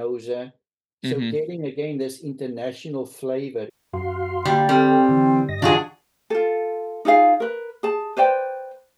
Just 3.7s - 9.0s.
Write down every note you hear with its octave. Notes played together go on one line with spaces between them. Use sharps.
F#2 F#4 F5 C6
D3 G3 A#3
G3 C4 A4 F6
D3 E3
G2 D#5 A#6
D3 E3 F3 D4 F4 F#4 G#4
F4 A4
D#4 F4 G#4 F5
A#4 B4
G#4 A5
B4 C5 D5 G5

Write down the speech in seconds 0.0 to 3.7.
knows her. So Mhm. getting again this international flavor